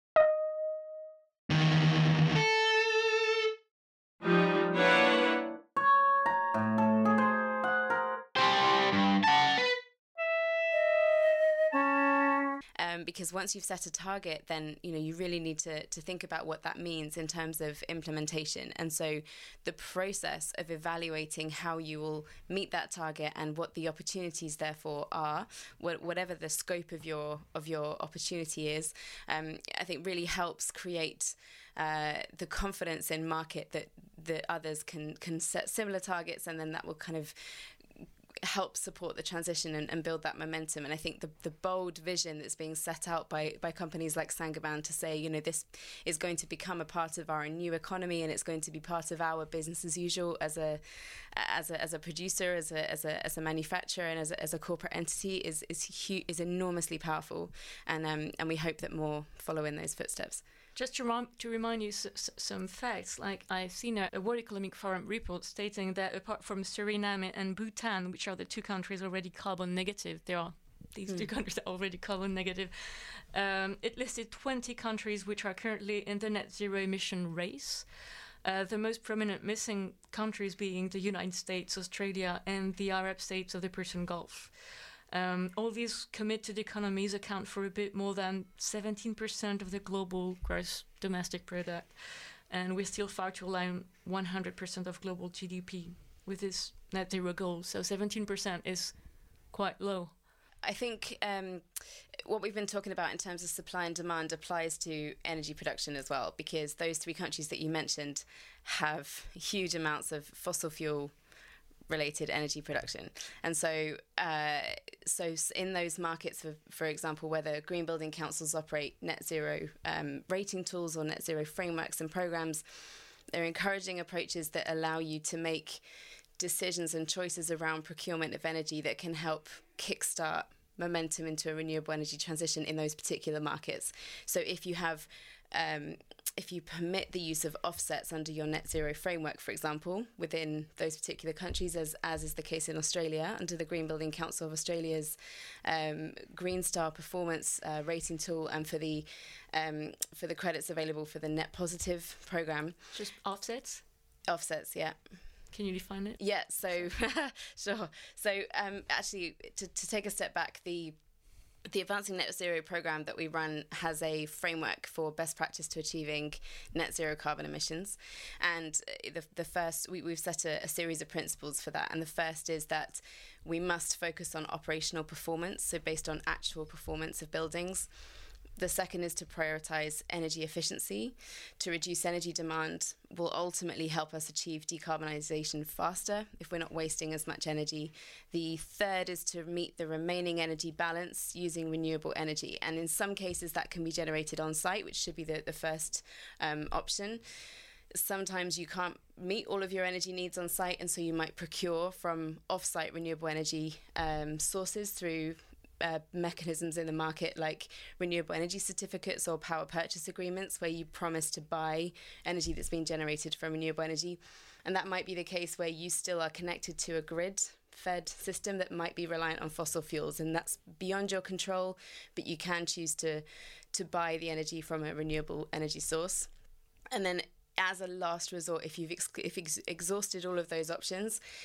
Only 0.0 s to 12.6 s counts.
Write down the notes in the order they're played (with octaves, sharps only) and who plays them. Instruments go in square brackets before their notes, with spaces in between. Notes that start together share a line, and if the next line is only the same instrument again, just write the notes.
[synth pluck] D#5
[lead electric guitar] E2 D#3
A4
[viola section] F3 G3 D#4
A#3 D4 E4 B4 C#5 F#5
[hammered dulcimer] C#5
A#5
A2
A4
G#4
C5
F#5
A#4
[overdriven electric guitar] G3 C5
G2
F#5 A5
B4
[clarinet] E5
[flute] D#5
[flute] C#4 [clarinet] A5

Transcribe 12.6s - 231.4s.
um, because once you've set a target then you know you really need to, to think about what that means in terms of implementation. And so the process of evaluating how you will meet that target and what the opportunities therefore are whatever the scope of your of your opportunity is um, I think really helps create uh, the confidence in market that that others can can set similar targets and then that will kind of help support the transition and, and, build that momentum. And I think the, the bold vision that's being set out by, by companies like Saint-Gobain to say, you know, this is going to become a part of our new economy and it's going to be part of our business as usual as a as a, as a producer, as a, as a, as a manufacturer and as a, as a corporate entity is is is enormously powerful. And um, and we hope that more follow in those footsteps. Just to, rem- to remind you s- some facts, like I've seen a, a, World Economic Forum report stating that apart from Suriname and Bhutan, which are the two countries already carbon negative, there are these mm. two hmm. countries are already carbon negative. Um, it listed 20 countries which are currently in the net zero emission race. Uh, the most prominent missing countries being the United States, Australia, and the Arab states of the Persian Gulf. Um, all these committed economies account for a bit more than 17% of the global gross domestic product, and we're still far too low 100% of global GDP with this net zero goal. So 17% is quite low. I think um, what we've been talking about in terms of supply and demand applies to energy production as well, because those three countries that you mentioned have huge amounts of fossil fuel related energy production. And so, uh, so in those markets, for, for example, whether green building councils operate net zero um, rating tools or net zero frameworks and programs, they're encouraging approaches that allow you to make decisions and choices around procurement of energy that can help kickstart momentum into a renewable energy transition in those particular markets. So if you have um, if you permit the use of offsets under your net zero framework, for example, within those particular countries, as, as is the case in Australia, under the Green Building Council of Australia's um, Green Star performance uh, rating tool, and for the um, for the credits available for the net positive program. Just offsets. Offsets, yeah. Can you define it? Yeah. So sure. So um, actually, to, to take a step back, the the Advancing Net Zero program that we run has a framework for best practice to achieving net zero carbon emissions. And uh, the, the first, we, we've set a, a, series of principles for that. And the first is that we must focus on operational performance, so based on actual performance of buildings. The second is to prioritize energy efficiency. To reduce energy demand will ultimately help us achieve decarbonisation faster if we're not wasting as much energy. The third is to meet the remaining energy balance using renewable energy. And in some cases, that can be generated on site, which should be the, the first um, option sometimes you can't meet all of your energy needs on site, and so you might procure from off site renewable energy um, sources through uh, mechanisms in the market like renewable energy certificates or power purchase agreements where you promise to buy energy that's being generated from renewable energy. And that might be the case where you still are connected to a grid fed system that might be reliant on fossil fuels and that's beyond your control but you can choose to to buy the energy from a renewable energy source and then as a last resort, if you've ex- if ex- exhausted all of those options,